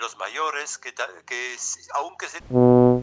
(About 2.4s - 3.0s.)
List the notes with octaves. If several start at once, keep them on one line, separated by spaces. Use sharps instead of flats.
B2